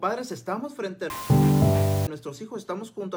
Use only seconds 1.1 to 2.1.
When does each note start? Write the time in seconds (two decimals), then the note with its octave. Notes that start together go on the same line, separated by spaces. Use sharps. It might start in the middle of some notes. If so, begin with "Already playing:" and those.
Already playing: C6
1.29 E2 D3 G3
1.62 G2 G3 E5